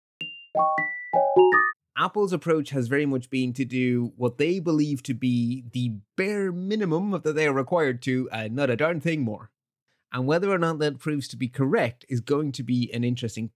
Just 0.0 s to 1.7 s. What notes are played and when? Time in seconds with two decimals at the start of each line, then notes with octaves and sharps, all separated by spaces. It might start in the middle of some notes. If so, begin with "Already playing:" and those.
0.21 F7
0.55 D#5 G5 C#6
0.78 B6
1.13 C#5 D#5 G5 G#5
1.36 F#4 G#5 A#5 F7
1.52 D6 D#6 A6 A#6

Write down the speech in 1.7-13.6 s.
Apple's approach has very much been to do what they believe to be the bare minimum that they are required to, and not a darn thing more. And whether or not that proves to be correct is going to be an interesting